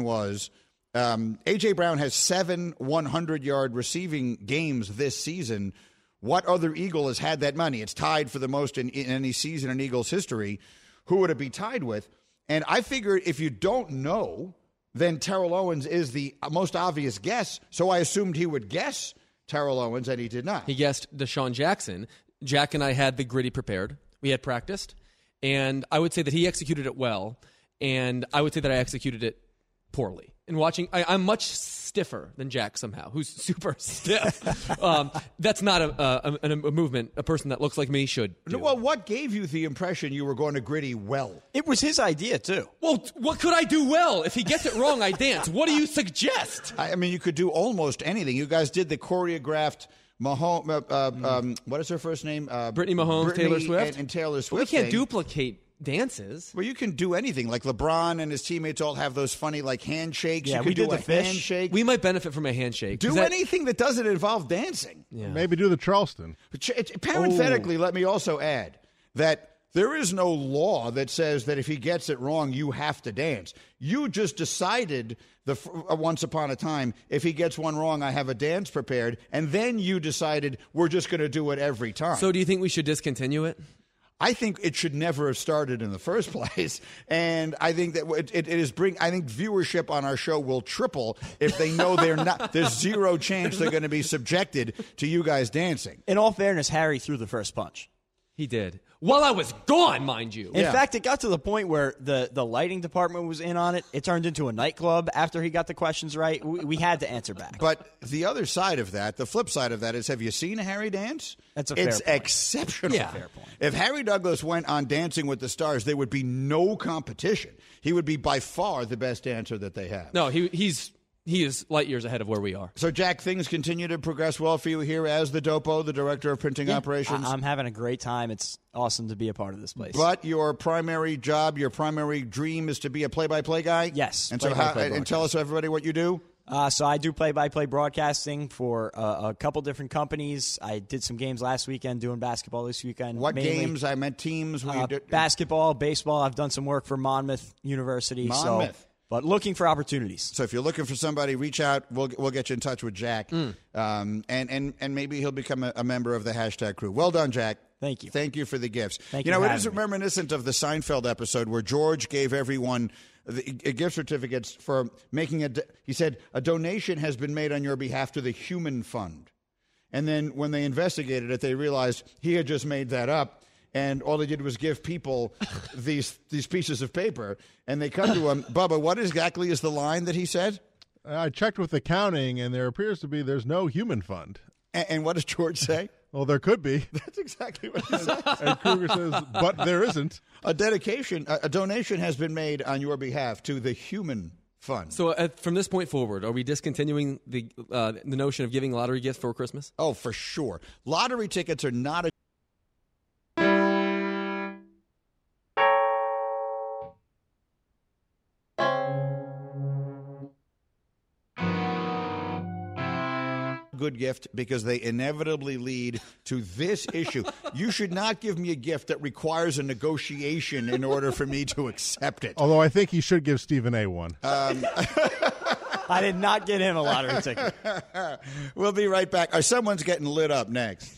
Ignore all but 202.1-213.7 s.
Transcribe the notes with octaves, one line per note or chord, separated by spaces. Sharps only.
G3 E4
A4 C#5 G5 A#5 C#6
C#3 C4 C#4 E5
G2 D#3 F3 B3 F#5
C3 E4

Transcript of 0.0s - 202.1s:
was um, A.J. Brown has seven 100 yard receiving games this season. What other Eagle has had that money? It's tied for the most in, in any season in Eagles history. Who would it be tied with? And I figured if you don't know, then Terrell Owens is the most obvious guess. So I assumed he would guess Terrell Owens, and he did not. He guessed DeSean Jackson. Jack and I had the griddy prepared. We had practiced, and I would say that he executed it well, and I would say that I executed it poorly. And watching, I, I'm much stiffer than Jack somehow, who's super stiff. um, that's not a, a, a, a movement a person that looks like me should. Do. Well, what gave you the impression you were going to griddy well? It was his idea, too. Well, what could I do well? If he gets it wrong, I dance. What do you suggest? I, I mean, you could do almost anything. You guys did the choreographed Mahomes. Uh, uh, um, what is her first name? Uh, Brittany Mahomes, Brittany Taylor Swift, and, and Taylor Swift. Well, we can't thing. duplicate dances. Well, you can do anything. Like LeBron and his teammates all have those funny like handshakes. Yeah, you could we do did a the fish. handshake. We might benefit from a handshake. do that- anything that doesn't involve dancing. Yeah. Maybe do the Charleston. Ch- it- Parenthetically, let me also add that there is no law that says that if he gets it wrong, you have to dance. You just decided the uh, once upon a time, if he gets one wrong, I have a dance prepared, and then you decided we're just going to do it every time. So, do you think we should discontinue it? I think it should never have started in the first place, and I think that it, it, is bring. I think viewership on our show will triple if they know they're not. There's zero chance they're going to be subjected to you guys dancing. In all fairness, Harry threw the first punch. He did. While I was gone, mind you. In fact, it got to the point where the, the lighting department was in on it. It turned into a nightclub after he got the questions right. We, we had to answer back. But the other side of that, the flip side of that is, have you seen Harry dance? That's a fair It's point. exceptional. Yeah. Fair point. If Harry Douglas went on Dancing with the Stars, there would be no competition. He would be by far the best dancer that they have. No, he he's he is light years ahead of where we are. So, Jack, things continue to progress well for you here as the Dopo, the director of printing operations. I, am having a great time. It's awesome to be a part of this place. But your primary job, your primary dream is to be a play-by-play guy. Yes, and so how, and tell us everybody what you do. Uh, so I do play-by-play broadcasting for uh, a couple different companies. I did some games last weekend, doing basketball this weekend. What mainly. games? I meant teams. Uh, you did, basketball, baseball. I've done some work for Monmouth University. Monmouth. So, but looking for opportunities. So if you're looking for somebody, reach out. We'll we'll get you in touch with Jack, Mm. um, and and and maybe he'll become a, a member of the hashtag crew. Well done, Jack. Thank you. Thank you for the gifts. Thank you you know, it is me. reminiscent of the Seinfeld episode where George gave everyone the, uh, gift certificates for making a. He said a donation has been made on your behalf to the Human Fund, and then when they investigated it, they realized he had just made that up. And all they did was give people these these pieces of paper, and they come to him. Bubba, what exactly is the line that he said? Uh, I checked with accounting, and there appears to be there's no human fund. And, and what does George say? Well, there could be. That's exactly what he said. and Kruger says, but there isn't. A dedication, a, a donation has been made on your behalf to the Human Fund. So uh, from this point forward, are we discontinuing the uh, the notion of giving lottery gifts for Christmas? Oh, for sure. Lottery tickets are not a